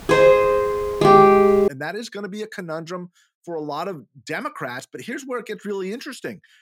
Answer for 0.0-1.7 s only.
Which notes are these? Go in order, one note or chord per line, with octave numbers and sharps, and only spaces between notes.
G#4 C5 D#5
G#3 G4